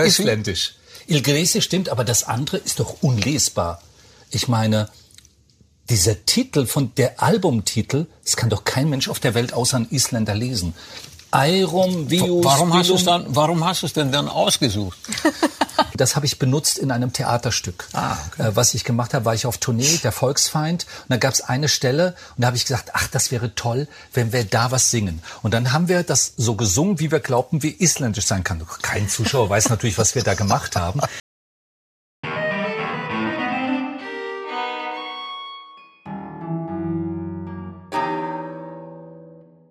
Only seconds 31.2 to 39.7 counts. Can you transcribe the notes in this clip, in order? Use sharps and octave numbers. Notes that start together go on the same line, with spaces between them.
D#2
D#5
G3
A4
D#2
B4
A2
D#4
B3
C4
D4
G4 A#4
B3 D#4
C#6
D#7
D#1
E3
F#2
A#3
E2 F3 D#4 G4 C#5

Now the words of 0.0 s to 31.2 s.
Isländisch. Il Greci stimmt, aber das andere ist doch unlesbar. Ich meine, dieser Titel von der Albumtitel, das kann doch kein Mensch auf der Welt außer ein Isländer lesen. Eirum, Vius, warum hast du es dann, warum hast du es denn dann ausgesucht? Das habe ich benutzt in einem Theaterstück. Ah, okay. Äh, was ich gemacht habe, war ich auf Tournee, der Volksfeind. Und da gab es eine Stelle und da habe ich gesagt, ach, das wäre toll, wenn wir da was singen. Und dann haben wir das so gesungen, wie wir glaubten, wie isländisch sein kann. Kein Zuschauer weiß natürlich, was wir da gemacht haben.